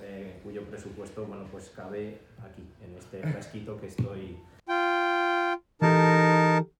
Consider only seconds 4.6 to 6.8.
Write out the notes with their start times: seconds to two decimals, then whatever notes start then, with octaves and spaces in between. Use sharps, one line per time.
4.69 F4 G5
5.82 E3 D#4 G4 A4 A#4 A5